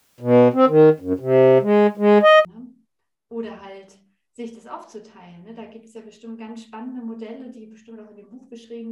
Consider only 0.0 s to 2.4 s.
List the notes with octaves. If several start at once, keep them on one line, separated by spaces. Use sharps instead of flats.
B2
C4
D#3
F#2
C3
G#3
G#3
D#5